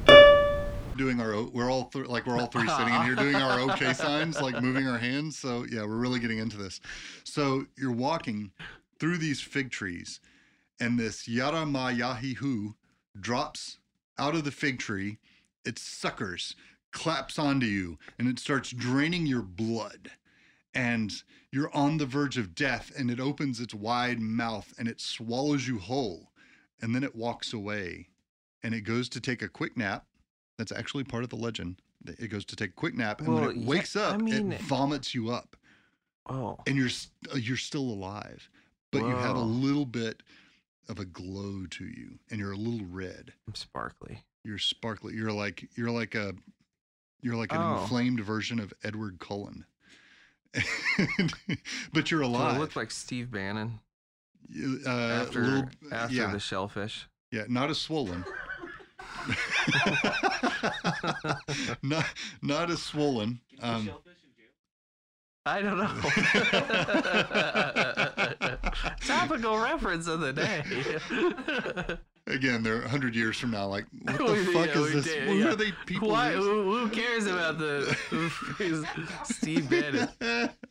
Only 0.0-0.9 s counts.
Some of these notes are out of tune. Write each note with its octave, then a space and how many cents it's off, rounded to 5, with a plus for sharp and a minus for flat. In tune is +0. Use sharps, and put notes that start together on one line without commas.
D5 -25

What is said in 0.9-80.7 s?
doing our, we're all th- like we're all three sitting in here doing our okay signs, like moving our hands. So yeah, we're really getting into this. So you're walking through these fig trees, and this Yara Ma Yahihu drops out of the fig tree. It suckers, claps onto you, and it starts draining your blood. And you're on the verge of death, and it opens its wide mouth and it swallows you whole. And then it walks away and it goes to take a quick nap. That's actually part of the legend. It goes to take a quick nap, and Well, when it yeah, wakes up, I mean- it vomits you up, Oh, and you're you're still alive, but you have a little bit of a glow to you, and you're a little red. I'm sparkly. You're sparkly. You're like you're like a you're like an Oh. inflamed version of Edward Cullen, but you're Do I alive. look like Steve Bannon uh, after little- after yeah, the shellfish? Yeah, not as swollen. not not as swollen. Um, I don't know. Topical reference of the day. again, they're hundred years from now. Like, what the We- fuck yeah, is this? did, Who yeah. are they people? Why? Who, who cares about the Steve Bannon?